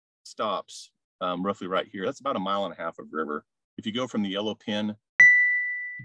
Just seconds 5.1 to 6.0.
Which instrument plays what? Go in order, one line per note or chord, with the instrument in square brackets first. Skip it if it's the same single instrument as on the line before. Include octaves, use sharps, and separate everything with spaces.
[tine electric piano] B6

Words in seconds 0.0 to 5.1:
stops, um, roughly right here. That's about a mile and a half of river. If you go from the yellow pin